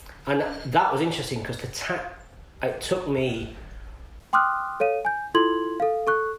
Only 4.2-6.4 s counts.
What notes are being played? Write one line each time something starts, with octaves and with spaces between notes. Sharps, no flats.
G5 C6 D6 D#6 F6 F#6
A4 C#5 F5 D#7
G#5 G6
E4 F4 A4 C6 G#6 F#7
A4 F5
A4 C#6 F#6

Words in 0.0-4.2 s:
and that was interesting because the tank. It took me